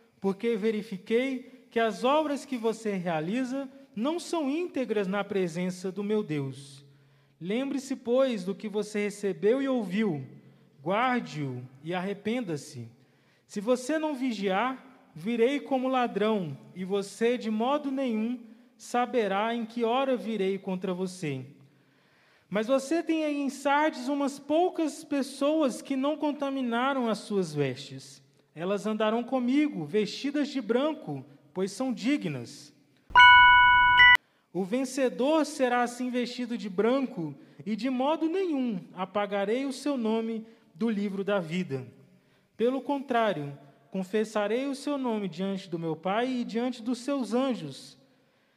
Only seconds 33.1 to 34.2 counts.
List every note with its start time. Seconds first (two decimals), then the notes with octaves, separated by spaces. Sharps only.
33.16 B5 F#6 C#7 F#7
33.98 B6 F#7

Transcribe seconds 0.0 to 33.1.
porque verifiquei que as obras que você realiza não são íntegras na presença do meu Deus. Lembre-se, pois, do que você recebeu e ouviu, guarde-o e arrependa-se. Se você não vigiar, virei como ladrão, e você de modo nenhum saberá em que hora virei contra você. Mas você tem aí em Sardes umas poucas pessoas que não contaminaram as suas vestes. Elas andarão comigo, vestidas de branco, pois são dignas.